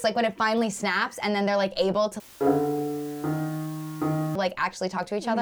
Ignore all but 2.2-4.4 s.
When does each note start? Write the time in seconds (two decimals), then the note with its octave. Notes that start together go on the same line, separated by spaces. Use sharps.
2.41 C#3
2.46 D3
3.24 D#3
4.01 D#3